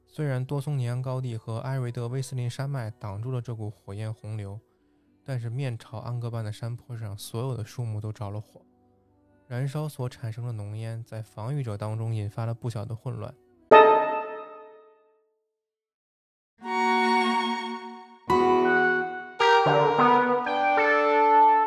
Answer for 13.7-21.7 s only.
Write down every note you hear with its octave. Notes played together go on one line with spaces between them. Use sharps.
A4 D#5 A5
A#3 F#4 A#5 C#6
E2 B3 F#4 B5
F#5
G4 A#4
D3 A#4
B3
D4 G5
A4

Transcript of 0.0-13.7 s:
虽然多松尼安高地和埃瑞德威斯林山脉挡住了这股火焰洪流，但是面朝安格班的山坡上，所有的树木都着了火。燃烧所产生的浓烟在防御者当中引发了不小的混乱。